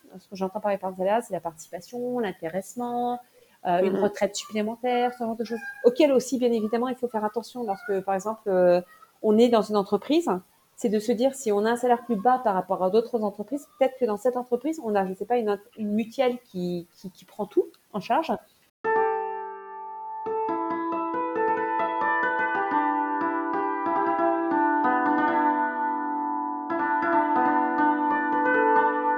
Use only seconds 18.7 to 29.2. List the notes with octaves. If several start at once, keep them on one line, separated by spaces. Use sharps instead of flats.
A4
G4
A4
E4
E4
E5
B4
A4
A4
B4
E5
D5
B4
B4
G4
D4
E4
G4
E4
G4
E4
E4
D4
B3
D4
D4
E4
E4
D4
E4
D4
B3
D4
D4
D5
B4
B4
A4
D4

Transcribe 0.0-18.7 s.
Ce que j'entends par épargne salariale, c'est la participation, l'intéressement, euh, une mmh. retraite supplémentaire, ce genre de choses. Auquel aussi, bien évidemment, il faut faire attention lorsque, par exemple, euh, on est dans une entreprise. C'est de se dire si on a un salaire plus bas par rapport à d'autres entreprises, peut-être que dans cette entreprise, on a, je sais pas, une, une mutuelle qui, qui, qui prend tout en charge